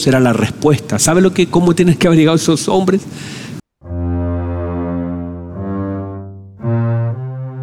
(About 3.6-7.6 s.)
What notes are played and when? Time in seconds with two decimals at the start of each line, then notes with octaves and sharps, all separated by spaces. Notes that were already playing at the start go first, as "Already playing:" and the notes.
3.84 F2
5.51 G2
6.61 A#2
7.17 C3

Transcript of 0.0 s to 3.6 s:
será la respuesta. ¿Sabe lo que, cómo tienes que haber llegado esos hombres?